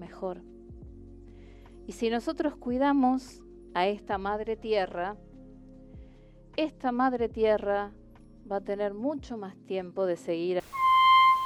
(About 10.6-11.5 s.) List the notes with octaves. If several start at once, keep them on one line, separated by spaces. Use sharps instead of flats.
C6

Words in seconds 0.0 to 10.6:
mejor. Y si nosotros cuidamos a esta Madre Tierra, esta Madre Tierra va a tener mucho más tiempo de seguir